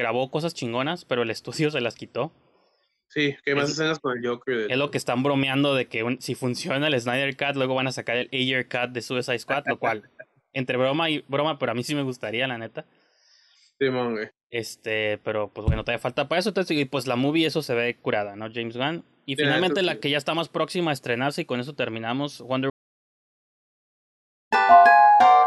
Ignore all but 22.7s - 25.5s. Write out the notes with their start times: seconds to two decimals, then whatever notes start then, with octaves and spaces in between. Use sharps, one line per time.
24.52 G4 B4 A5
24.69 F5 C6
24.86 G#5
25.20 A#4 C5 D5 F#5